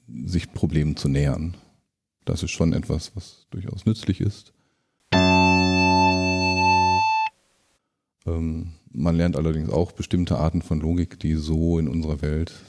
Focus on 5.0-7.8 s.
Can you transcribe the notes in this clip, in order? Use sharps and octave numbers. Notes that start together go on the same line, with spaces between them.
F#2 A5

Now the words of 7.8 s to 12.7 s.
Ähm, man lernt allerdings auch bestimmte Arten von Logik, die so in unserer Welt,